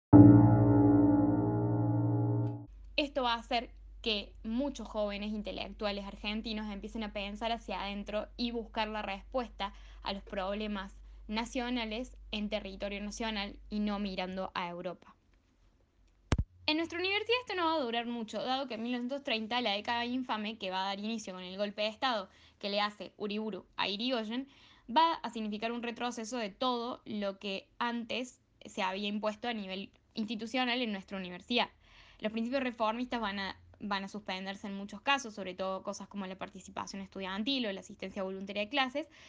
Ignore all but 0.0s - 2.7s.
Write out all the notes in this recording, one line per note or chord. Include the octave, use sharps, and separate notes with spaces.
A#1 G#2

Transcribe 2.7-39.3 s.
Esto va a hacer que muchos jóvenes intelectuales argentinos empiecen a pensar hacia adentro y buscar la respuesta a los problemas nacionales en territorio nacional y no mirando a Europa. En nuestra universidad esto no va a durar mucho, dado que en 1930 la década infame que va a dar inicio con el golpe de Estado que le hace Uriburu a Irigoyen va a significar un retroceso de todo lo que antes se había impuesto a nivel institucional en nuestra universidad. Los principios reformistas van a, van a suspenderse en muchos casos, sobre todo cosas como la participación estudiantil o la asistencia voluntaria de clases,